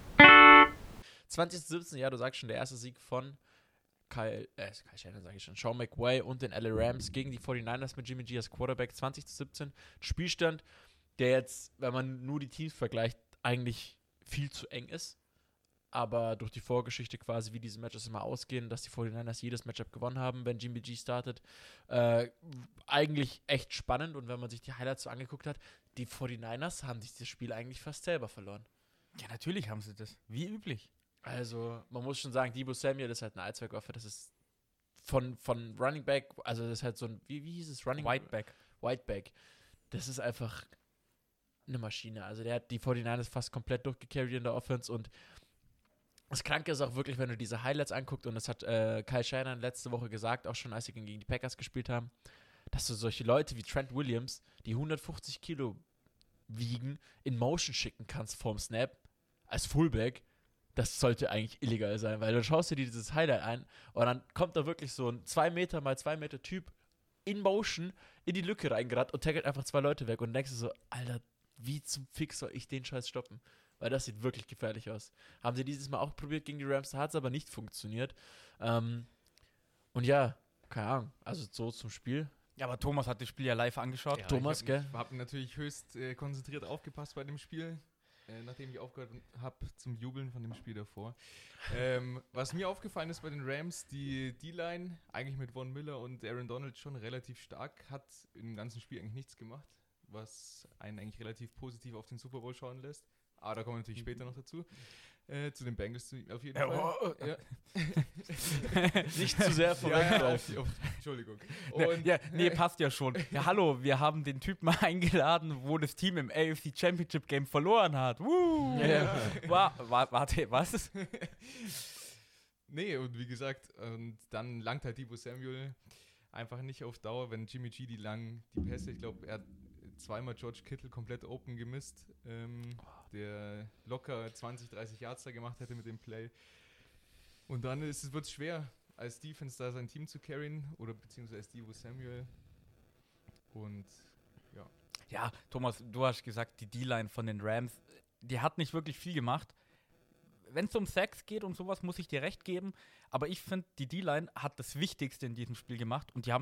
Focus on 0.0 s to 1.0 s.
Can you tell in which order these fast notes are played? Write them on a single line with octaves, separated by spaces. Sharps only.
D4 F#4 A4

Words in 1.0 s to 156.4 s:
2017, ja, du sagst schon, der erste Sieg von Kyle, äh, Kyle Shannon sage ich schon, Sean McWay und den LA Rams gegen die 49ers mit Jimmy G als Quarterback 20 zu 17. Spielstand, der jetzt, wenn man nur die Teams vergleicht, eigentlich viel zu eng ist. Aber durch die Vorgeschichte quasi, wie diese Matches immer ausgehen, dass die 49ers jedes Matchup gewonnen haben, wenn Jimmy G startet, äh, eigentlich echt spannend. Und wenn man sich die Highlights so angeguckt hat, die 49ers haben sich das Spiel eigentlich fast selber verloren. Ja, natürlich haben sie das. Wie üblich. Also, man muss schon sagen, Debo Samuel ist halt eine Allzweckwaffe. Das ist von, von Running Back, also das ist halt so ein, wie, wie hieß es? Running Whiteback. Whiteback. Das ist einfach eine Maschine. Also, der hat die 49ers fast komplett durchgecarried in der Offense und das Kranke ist auch wirklich, wenn du diese Highlights anguckst, und das hat äh, Kyle Shannon letzte Woche gesagt, auch schon als sie gegen die Packers gespielt haben, dass du solche Leute wie Trent Williams, die 150 Kilo wiegen, in Motion schicken kannst vorm Snap, als Fullback, das sollte eigentlich illegal sein, weil du schaust dir dieses Highlight ein und dann kommt da wirklich so ein 2 Meter mal 2 Meter Typ in Motion in die Lücke reingerannt und tackelt einfach zwei Leute weg und denkst du so, Alter, wie zum Fix soll ich den Scheiß stoppen? Weil das sieht wirklich gefährlich aus. Haben sie dieses Mal auch probiert gegen die Rams, da hat es aber nicht funktioniert. Ähm, und ja, keine Ahnung, also so zum Spiel. Ja, aber Thomas hat das Spiel ja live angeschaut. Ja, Thomas, ich gell? hab, hab natürlich höchst äh, konzentriert aufgepasst bei dem Spiel, äh, nachdem ich aufgehört habe zum Jubeln von dem Spiel davor. ähm, was mir aufgefallen ist bei den Rams, die D-Line, eigentlich mit Von Miller und Aaron Donald schon relativ stark, hat im ganzen Spiel eigentlich nichts gemacht, was einen eigentlich relativ positiv auf den Super Bowl schauen lässt. Aber da kommen wir natürlich später noch dazu. Äh, zu den Bengals zu- auf jeden Ja, Fall. oh, oh. Ja. Nicht zu sehr Ja, ja, auf, auf, Entschuldigung. Ne, Und, ja, nee, passt ja schon. Ja, hallo, wir haben den Typen eingeladen, wo das Team im AFC Championship Game verloren hat. Woo! Ja, ja. Wa wa warte, was? Nee, und wie gesagt, und dann langt halt Debo Samuel einfach nicht auf Dauer, wenn Jimmy G die lang die Pässe, ich glaube, er hat zweimal George Kittle komplett open gemisst, ähm, der locker 20, 30 Yards da gemacht hätte mit dem Play. Und dann ist es wird schwer, als Defense da sein Team zu carryen oder beziehungsweise als Debo Samuel. Und Ja, Thomas, du hast gesagt, die D-Line von den Rams, die hat nicht wirklich viel gemacht. Wenn es um Sex geht und sowas, muss ich dir recht geben. Aber ich finde, die D-Line hat das Wichtigste in diesem Spiel gemacht und die haben